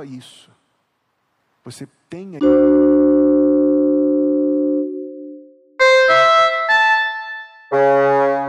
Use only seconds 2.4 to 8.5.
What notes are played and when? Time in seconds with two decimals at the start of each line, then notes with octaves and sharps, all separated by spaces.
2.41 D4 F#4 C5
5.80 C5
6.09 E5
6.69 A5
7.72 C#3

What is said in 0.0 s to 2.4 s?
isso. Você tenha